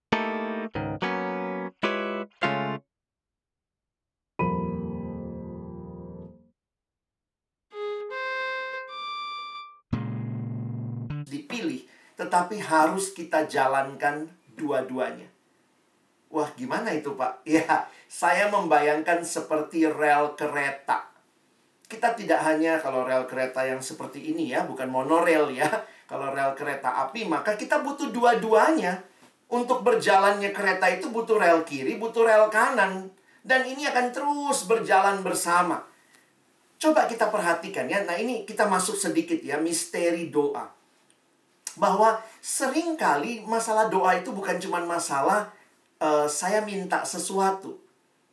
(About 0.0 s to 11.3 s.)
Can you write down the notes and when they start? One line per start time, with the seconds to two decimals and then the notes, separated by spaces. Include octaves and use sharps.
0.13 A3 A#3 D#4 E4 G4 A4
0.75 C#2 G#2 D#3
1.02 F#3 A#3 B3 C#4
1.83 G#3 E4 F4 G4 B4 C#5
2.43 C#3 G#3 A3 C#4 F4 F5
4.39 D#1 F2 A#3 B5 D#7
7.73 G#4
8.11 C5
8.90 D6
9.92 A#2 C#3 G#3
11.10 D3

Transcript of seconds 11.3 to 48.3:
dipilih tetapi harus kita jalankan dua-duanya. Wah, gimana itu, Pak? Ya, saya membayangkan seperti rel kereta. Kita tidak hanya kalau rel kereta yang seperti ini ya, bukan monorail ya. Kalau rel kereta api, maka kita butuh dua-duanya. Untuk berjalannya kereta itu butuh rel kiri, butuh rel kanan. Dan ini akan terus berjalan bersama. Coba kita perhatikan ya. Nah, ini kita masuk sedikit ya, misteri doa bahwa sering kali masalah doa itu bukan cuma masalah uh, saya minta sesuatu.